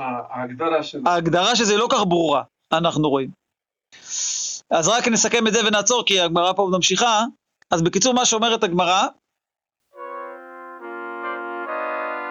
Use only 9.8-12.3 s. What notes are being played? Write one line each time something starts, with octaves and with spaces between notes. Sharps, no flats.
C4 F4 B4 C#5
A#3 C#4 F4
C5 D5
B3 D4 F4 C#5 D#5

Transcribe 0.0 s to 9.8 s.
ההגדרה של... ההגדרה של זה לא כך ברורה, אנחנו רואים. אז רק נסכם את זה ונעצור, כי הגמרא פה ממשיכה. אז בקיצור, מה שאומרת הגמרא,